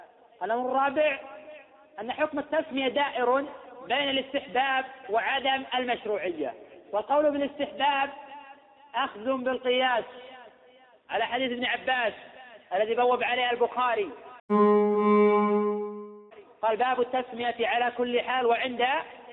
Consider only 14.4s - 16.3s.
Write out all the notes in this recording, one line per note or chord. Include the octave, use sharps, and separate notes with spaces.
G#3
G#3